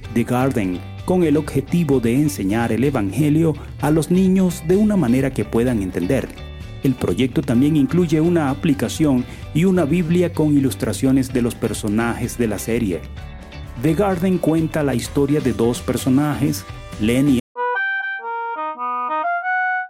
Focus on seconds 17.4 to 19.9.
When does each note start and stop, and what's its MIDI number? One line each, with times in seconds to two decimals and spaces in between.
17.57 17.72 71
17.75 18.02 79
18.02 18.16 79
18.21 18.52 70
18.56 18.71 63
18.77 19.05 59
19.09 19.21 63
19.24 19.38 77
19.43 19.81 78